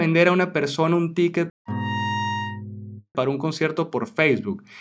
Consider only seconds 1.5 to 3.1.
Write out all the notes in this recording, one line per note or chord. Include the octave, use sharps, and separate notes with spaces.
G#2 B2 A#5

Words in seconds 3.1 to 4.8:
para un concierto por Facebook?